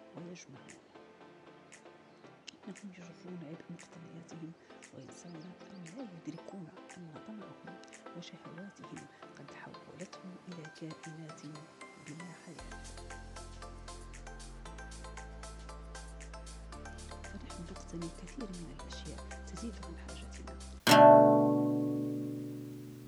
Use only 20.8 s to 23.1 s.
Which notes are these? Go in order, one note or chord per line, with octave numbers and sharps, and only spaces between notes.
B2 D3 A3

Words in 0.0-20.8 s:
ويجمعون أنهم يجرون عبء وينسون أو لا يدركون أن طمعهم وشهواتهم قد حولتهم إلى كائنات بلا حياة. فنحن نقتني كثير من الأشياء تزيد عن حاجتنا